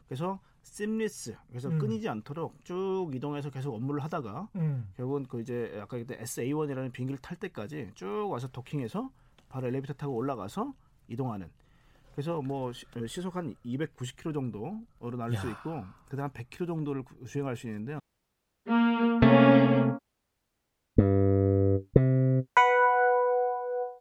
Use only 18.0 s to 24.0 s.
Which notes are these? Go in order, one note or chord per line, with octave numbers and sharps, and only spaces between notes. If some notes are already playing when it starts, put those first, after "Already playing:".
A#3
C3 A3 A#3 C#4
G2
C3
B4 F#5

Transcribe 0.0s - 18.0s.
그래서 심리스 그래서 음. 끊이지 않도록 쭉 이동해서 계속 업무를 하다가 음. 결국은 그 이제 아까 그때 SA1이라는 비행기를 탈 때까지 쭉 와서 도킹해서 바로 엘리베이터 타고 올라가서 이동하는. 그래서 뭐 시속 한 290km 정도로 날릴 수 있고 그다음 100km 정도를 주행할 수 있는데요.